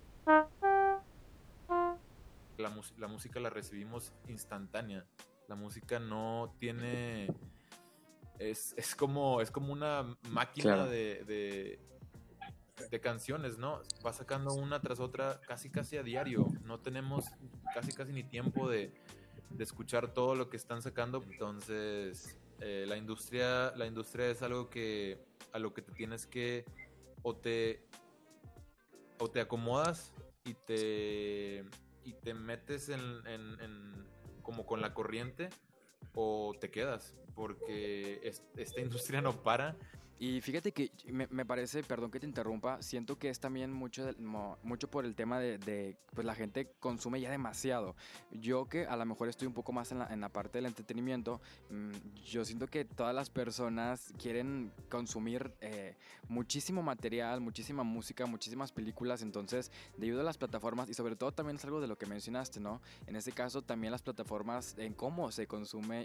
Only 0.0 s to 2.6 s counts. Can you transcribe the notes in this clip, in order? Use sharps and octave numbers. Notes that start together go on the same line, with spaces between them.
D#4
G4
F4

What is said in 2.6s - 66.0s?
la, música la recibimos instantánea. La música no tiene... Es, como, es como una máquina de, de, canciones, ¿no? Va sacando una tras otra casi casi a diario. No tenemos casi casi ni tiempo de, de escuchar todo lo que están sacando. Entonces, eh, la industria, la industria es algo que a lo que te tienes que o te o te acomodas y te y te metes en, en como con la corriente o te quedas porque esta industria no para y fíjate que me, parece, perdón que te interrumpa, siento que es también mucho, mucho por el tema de, pues la gente consume ya demasiado. Yo que a lo mejor estoy un poco más en la, en la parte del entretenimiento, mm, yo siento que todas las personas quieren consumir eh, muchísimo material, muchísima música, muchísimas películas, entonces debido a las plataformas y sobre todo también es algo de lo que mencionaste, ¿no? En este caso también las plataformas en cómo se consume